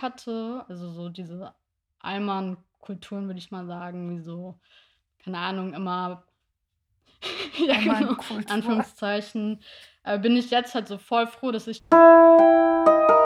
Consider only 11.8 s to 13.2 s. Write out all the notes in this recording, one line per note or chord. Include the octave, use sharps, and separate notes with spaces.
E4
G5
D#5
A#4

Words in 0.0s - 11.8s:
hatte, also so diese Allmann-Kulturen, würde ich mal sagen, wie so, keine Ahnung, immer ja, genau, Anführungszeichen, äh, bin ich jetzt halt so voll froh, dass ich